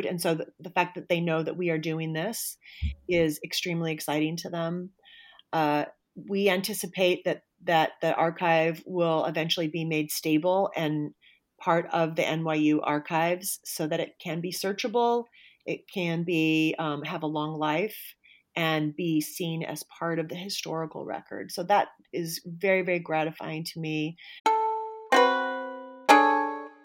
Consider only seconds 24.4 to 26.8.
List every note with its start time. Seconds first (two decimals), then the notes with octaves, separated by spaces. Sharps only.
24.46 A4
25.12 C4 F#4 B4
26.09 D4 G#4 A4 C#5